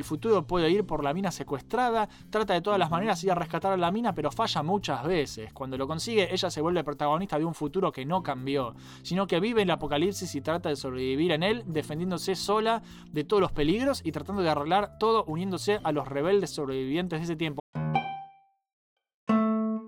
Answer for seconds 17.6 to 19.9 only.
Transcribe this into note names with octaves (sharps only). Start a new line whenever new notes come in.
D#2
G5
A3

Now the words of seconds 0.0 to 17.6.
futuro puede ir por la mina secuestrada. Trata de todas las maneras ir a rescatar a la mina, pero falla muchas veces. Cuando lo consigue, ella se vuelve protagonista de un futuro que no cambió, sino que vive el apocalipsis y trata de sobrevivir en él, defendiéndose sola de todos los peligros y tratando de arreglar todo uniéndose a los rebeldes sobrevivientes de ese tiempo.